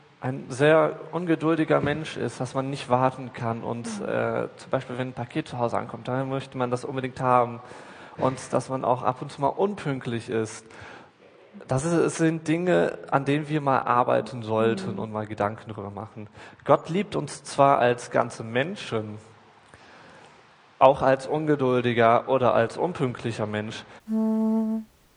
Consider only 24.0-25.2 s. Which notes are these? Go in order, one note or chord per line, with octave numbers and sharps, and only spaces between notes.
A3